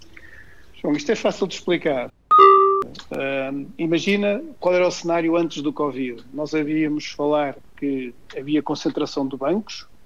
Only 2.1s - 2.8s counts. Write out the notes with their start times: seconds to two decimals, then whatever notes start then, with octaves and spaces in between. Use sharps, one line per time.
2.31 D#6
2.38 G4 D6
2.58 G4